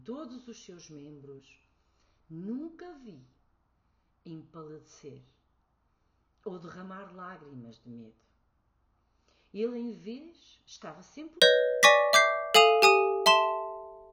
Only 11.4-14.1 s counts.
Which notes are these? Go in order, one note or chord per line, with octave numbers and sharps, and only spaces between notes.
B4 C#5 D#5 G6
D5 G#5 C#6 D6 A#6 B6
E5 D6 G6 C7
A4 F5 G#5 D#6 D#7 F7
G4 G#5 D#6 D#7
E5 A5 C6 E7